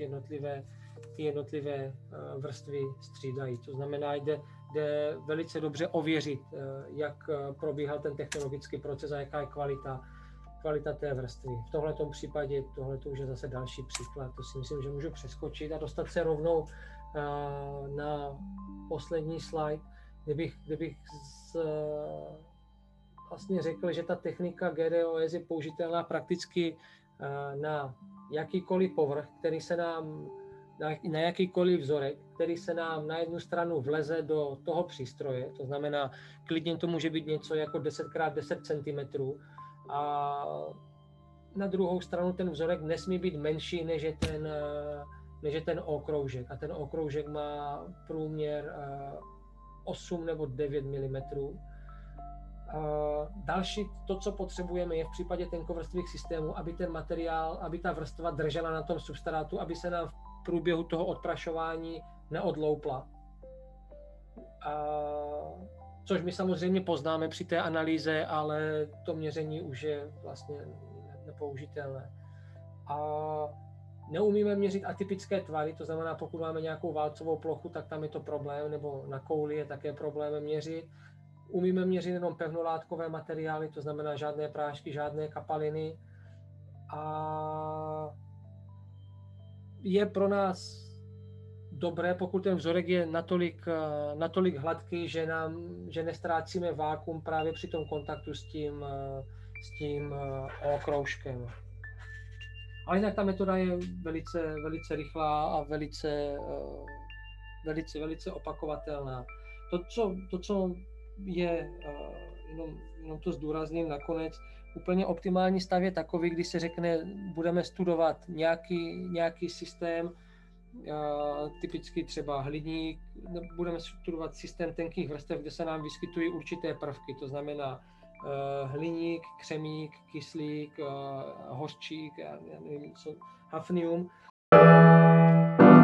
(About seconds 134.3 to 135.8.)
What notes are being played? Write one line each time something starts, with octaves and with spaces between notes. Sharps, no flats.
E3 G#4 D5 E6
B2 E3 G3 D4 F4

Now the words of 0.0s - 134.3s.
jednotlivé, ty jednotlivé vrstvy střídají. To znamená, jde, jde velice dobře ověřit, jak probíhal ten technologický proces a jaká je kvalita, kvalita té vrstvy. V tomto případě tohle už je zase další příklad. To si myslím, že můžu přeskočit a dostat se rovnou na poslední slide, kdybych, kdybych z, vlastně řekl, že ta technika GDOS je použitelná prakticky eh, na jakýkoliv povrch, který se nám, na jakýkoliv vzorek, který se nám na jednu stranu vleze do toho přístroje, to znamená, klidně to může být něco jako 10x10 cm a na druhou stranu ten vzorek nesmí být menší než je ten, eh, než je ten okroužek. A ten okroužek má průměr 8 eh, nebo 9 mm další, to, co potřebujeme, je v případě tenkovrstvých systémů, aby ten materiál, aby ta vrstva držela na tom substrátu, aby se nám v průběhu toho odprašování neodloupla. A, což my samozřejmě poznáme při té analýze, ale to měření už je vlastně nepoužitelné. A neumíme měřit atypické tvary, to znamená, pokud máme nějakou válcovou plochu, tak tam je to problém, nebo na kouli je také problém měřit Umíme měřit jenom pevnolátkové materiály, to znamená žádné prášky, žádné kapaliny. A je pro nás dobré, pokud ten vzorek je natolik, natolik hladký, že, nám, že nestrácíme vákum právě při tom kontaktu s tím, s tím okroužkem. Ale jinak ta metoda je velice, velice rychlá a velice, velice, velice opakovatelná. To, co, to, co je, jenom, jenom to zdůrazním nakonec, úplně optimální stav je takový, kdy se řekne, budeme studovat nějaký, nějaký systém, typicky třeba hliník, budeme studovat systém tenkých vrstev, kde se nám vyskytují určité prvky, to znamená hliník, křemík, kyslík, hořčík, já nevím, co, hafnium,